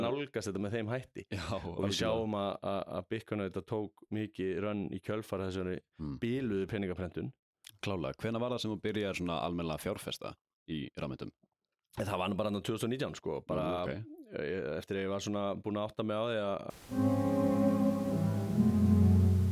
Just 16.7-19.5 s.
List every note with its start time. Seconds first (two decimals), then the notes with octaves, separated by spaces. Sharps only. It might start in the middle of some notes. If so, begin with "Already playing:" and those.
16.91 G#2 F3 G#3 C4 C#4
18.08 G#2 E3 G3
18.48 F#2 B2 G#3 A3